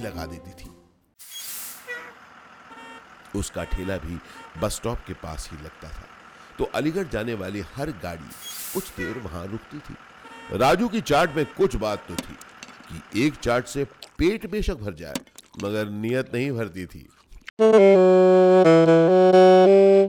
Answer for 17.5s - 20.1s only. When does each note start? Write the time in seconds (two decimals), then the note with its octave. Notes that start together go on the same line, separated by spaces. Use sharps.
17.60 A3
17.72 A3
17.79 G3
17.95 F#3
18.64 E3
18.86 E3
19.09 F#3
19.33 F#3
19.66 G3